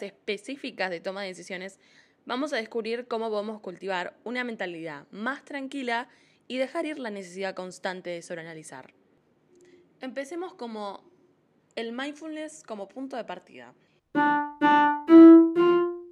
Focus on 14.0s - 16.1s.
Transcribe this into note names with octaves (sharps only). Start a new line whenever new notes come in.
D4
D4
E4
F4